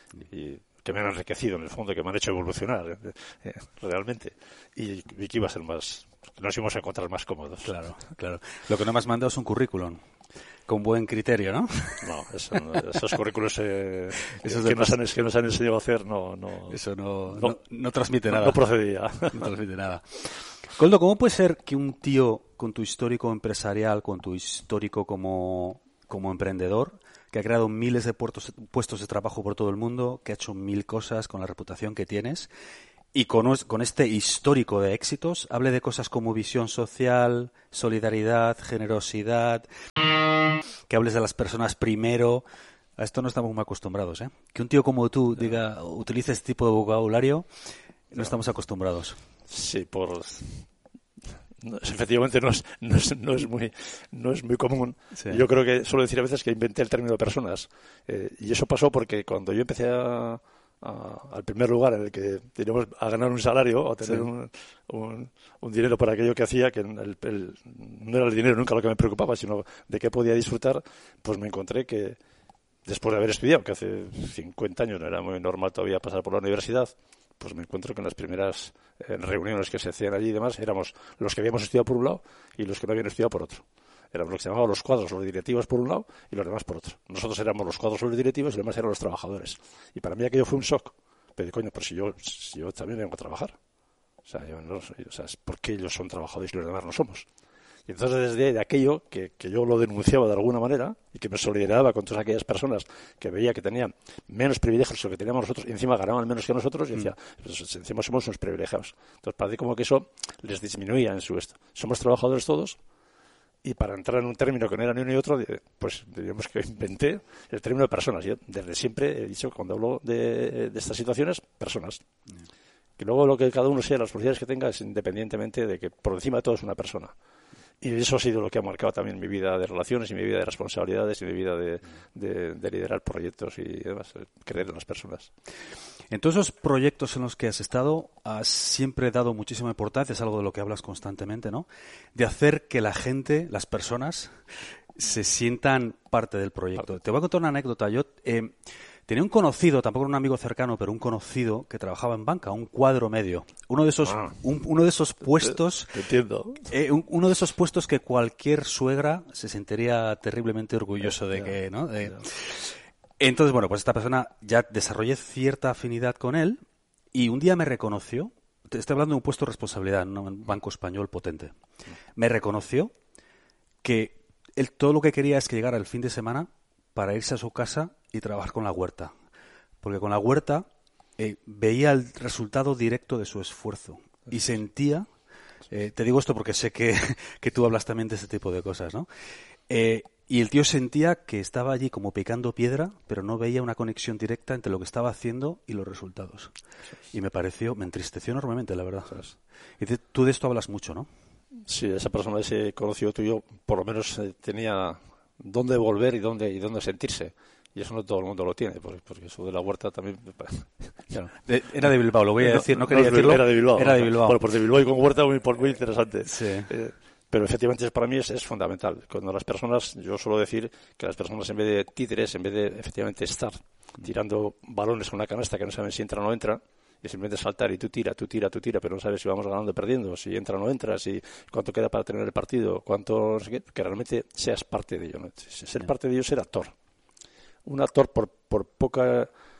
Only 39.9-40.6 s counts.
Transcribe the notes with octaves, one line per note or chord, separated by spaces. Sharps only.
D#3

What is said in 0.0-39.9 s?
Y que me han enriquecido en el fondo, que me han hecho evolucionar eh, eh, realmente. Y, y que iba a ser más, nos íbamos a encontrar más cómodos. Claro, claro. Lo que no me has mandado es un currículum. Con buen criterio, ¿no? No, eso no- esos currículos eh, Esos de que, nos han, que nos han enseñado a hacer no, no, Eso no, No. no, transmite nada. no procedía. No transmite nada. Coldo, ¿cómo puede ser que un tío con tu histórico empresarial, con tu histórico como, como emprendedor, que ha creado miles de puertos- puestos de trabajo por todo el mundo, que ha hecho mil cosas con la reputación que tienes, y con, este histórico de éxitos, hable de cosas como visión social, solidaridad, generosidad,